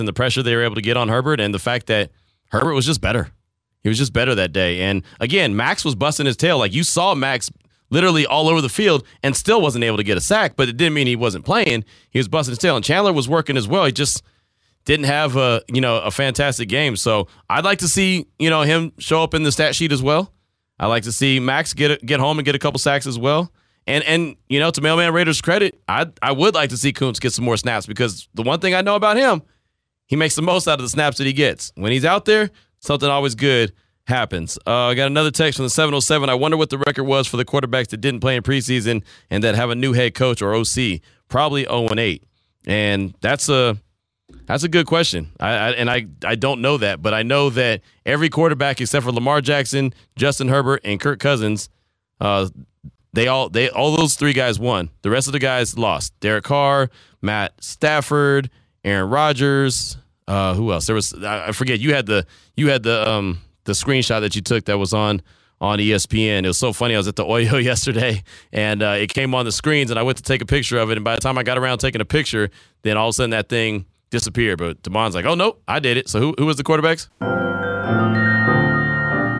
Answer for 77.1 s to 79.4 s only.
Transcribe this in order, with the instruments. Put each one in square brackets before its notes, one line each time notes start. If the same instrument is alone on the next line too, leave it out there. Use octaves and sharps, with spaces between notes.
[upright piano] G1 G2 F3 C4 [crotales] F6
[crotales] F6
G6
[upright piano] A2 F3 A#3 [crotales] F6
[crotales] D#6
A#6
G6
F6
[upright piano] D2 D3 F3 C4 [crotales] D#6
[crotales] F6
D#6
[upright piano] A#2 G3 D4 F4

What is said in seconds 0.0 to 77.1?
and the pressure they were able to get on Herbert, and the fact that Herbert was just better. He was just better that day. And again, Max was busting his tail. Like you saw Max literally all over the field and still wasn't able to get a sack, but it didn't mean he wasn't playing. He was busting his tail. And Chandler was working as well. He just didn't have a you know a fantastic game. So I'd like to see you know him show up in the stat sheet as well. I like to see Max get get home and get a couple sacks as well. And and you know, to Mailman Raiders' credit, I I would like to see Koonce get some more snaps because the one thing I know about him, he makes the most out of the snaps that he gets. When he's out there, something always good happens. Uh, I got another text from the 707. I wonder what the record was for the quarterbacks that didn't play in preseason and that have a new head coach or OC. Probably 0 and 8. And that's a that's a good question. I, I, and I I don't know that, but I know that every quarterback except for Lamar Jackson, Justin Herbert, and Kirk Cousins, uh, they all they all those three guys won. The rest of the guys lost. Derek Carr, Matt Stafford, Aaron Rodgers. Uh, who else? There was I forget. You had the you had the um the screenshot that you took that was on on ESPN. It was so funny. I was at the Oyo yesterday, and uh, it came on the screens, and I went to take a picture of it. And by the time I got around taking a picture, then all of a sudden that thing disappeared. But Demond's like, "Oh no, I did it." So who who was the quarterbacks?